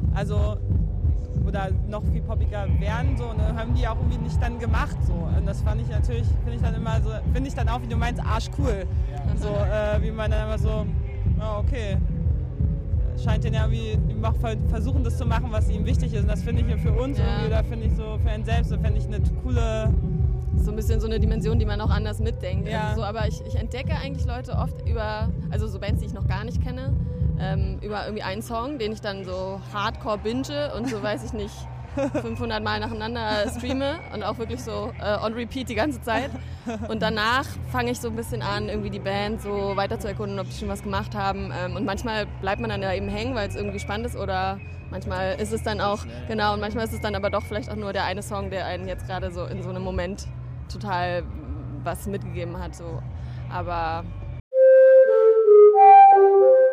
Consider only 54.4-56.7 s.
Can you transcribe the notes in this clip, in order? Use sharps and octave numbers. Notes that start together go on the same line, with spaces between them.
C5
A4
G#4
G5
G4
C5